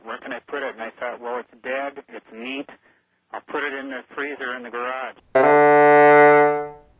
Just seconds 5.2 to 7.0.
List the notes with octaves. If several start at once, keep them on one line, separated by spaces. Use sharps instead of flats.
C3
D3